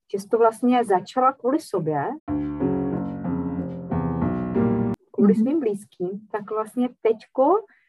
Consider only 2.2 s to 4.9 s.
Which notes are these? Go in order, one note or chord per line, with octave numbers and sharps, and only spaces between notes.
D2
C#3 F#3
F#1
F2 C#3
F1
E2 C3
B1
A#2 G3 A#3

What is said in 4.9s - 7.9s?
kvůli mm-hmm. svým blízkým, tak vlastně teďko